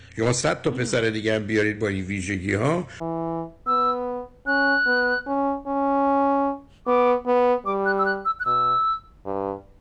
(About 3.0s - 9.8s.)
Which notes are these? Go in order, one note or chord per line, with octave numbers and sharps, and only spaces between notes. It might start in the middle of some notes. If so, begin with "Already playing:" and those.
Already playing: E3
B3 E6
C#4 F#6
B3
C#4
C#4
B3 D6
B3
G3 D6
F#6
E6
F#6
E6
F#6
B2 E6
G2